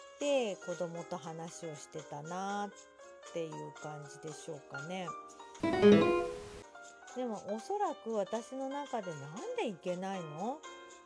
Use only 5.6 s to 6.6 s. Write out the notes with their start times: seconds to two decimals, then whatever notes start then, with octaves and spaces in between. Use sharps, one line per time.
5.63 E4
5.73 F#4
5.82 G#3
5.92 E3
6.01 F4